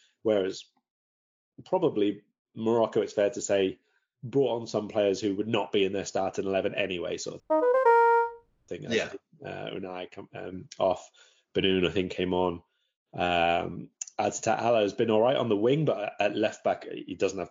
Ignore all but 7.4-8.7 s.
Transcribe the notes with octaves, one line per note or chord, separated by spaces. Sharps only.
D#4
B4
C5
A#4